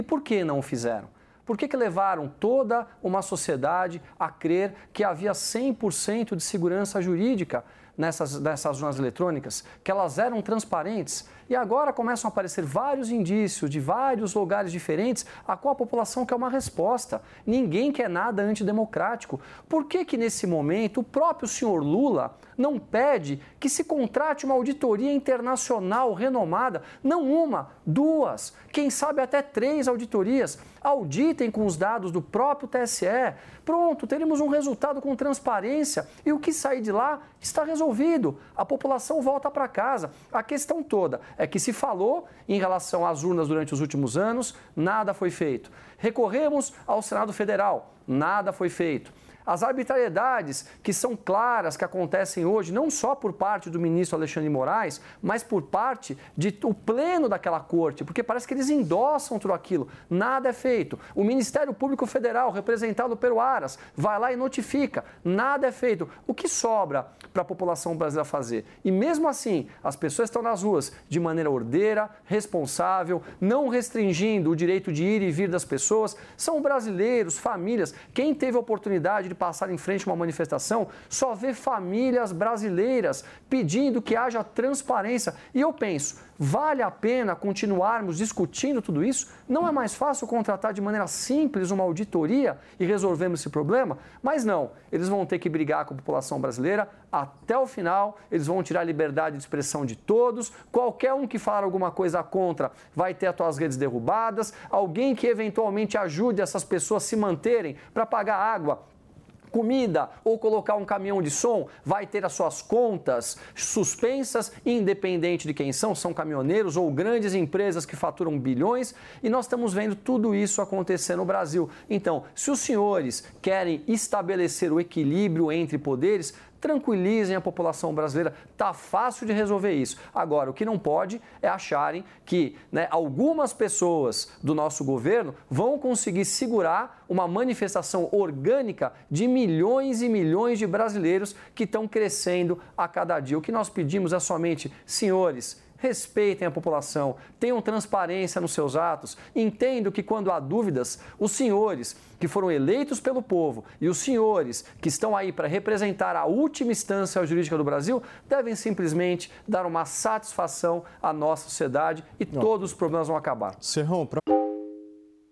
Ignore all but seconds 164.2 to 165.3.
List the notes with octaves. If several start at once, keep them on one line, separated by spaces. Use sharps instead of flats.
D#4 G#4 C5 G5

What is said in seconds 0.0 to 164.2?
por que não o fizeram? Por que, que levaram toda uma sociedade a crer que havia 100% de segurança jurídica nessas, nessas urnas eletrônicas, que elas eram transparentes? E agora começam a aparecer vários indícios de vários lugares diferentes a qual a população quer uma resposta. Ninguém quer nada antidemocrático. Por que que nesse momento o próprio senhor Lula não pede que se contrate uma auditoria internacional renomada, não uma, duas, quem sabe até três auditorias, auditem com os dados do próprio TSE. Pronto, teremos um resultado com transparência e o que sair de lá está resolvido. A população volta para casa. A questão toda é que se falou em relação às urnas durante os últimos anos, nada foi feito. Recorremos ao Senado Federal, nada foi feito. As arbitrariedades que são claras, que acontecem hoje, não só por parte do ministro Alexandre Moraes, mas por parte de o pleno daquela corte, porque parece que eles endossam tudo aquilo. Nada é feito. O Ministério Público Federal, representado pelo Aras, vai lá e notifica. Nada é feito. O que sobra para a população brasileira fazer? E mesmo assim, as pessoas estão nas ruas de maneira ordeira, responsável, não restringindo o direito de ir e vir das pessoas. São brasileiros, famílias. Quem teve a oportunidade de passar em frente a uma manifestação, só vê famílias brasileiras pedindo que haja transparência. E eu penso, vale a pena continuarmos discutindo tudo isso? Não é mais fácil contratar de maneira simples uma auditoria e resolvermos esse problema? Mas não, eles vão ter que brigar com a população brasileira até o final, eles vão tirar a liberdade de expressão de todos, qualquer um que falar alguma coisa contra vai ter as suas redes derrubadas, alguém que eventualmente ajude essas pessoas a se manterem para pagar água, comida ou colocar um caminhão de som vai ter as suas contas suspensas, independente de quem são, são caminhoneiros ou grandes empresas que faturam bilhões, e nós estamos vendo tudo isso acontecer no Brasil. Então, se os senhores querem estabelecer o equilíbrio entre poderes, tranquilizem a população brasileira. Tá fácil de resolver isso. Agora, o que não pode é acharem que né, algumas pessoas do nosso governo vão conseguir segurar uma manifestação orgânica de milhões e milhões de brasileiros que estão crescendo a cada dia. O que nós pedimos é somente, senhores, respeitem a população, tenham transparência nos seus atos, entendo que quando há dúvidas, os senhores que foram eleitos pelo povo e os senhores que estão aí para representar a última instância jurídica do Brasil devem simplesmente dar uma satisfação à nossa sociedade e Não. todos os problemas vão acabar. Serrão, para